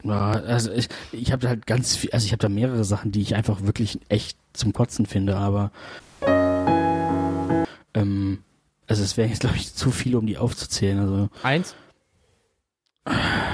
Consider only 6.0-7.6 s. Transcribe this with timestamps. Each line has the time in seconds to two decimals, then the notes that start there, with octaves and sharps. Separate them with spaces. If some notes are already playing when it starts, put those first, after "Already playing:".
6.22 C#5
6.26 F#2 D#5
6.67 E3 G#5
7.09 F#2
7.50 E3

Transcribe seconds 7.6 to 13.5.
ähm, also es wäre jetzt, glaube ich, zu viel, um die aufzuzählen. Also Eins,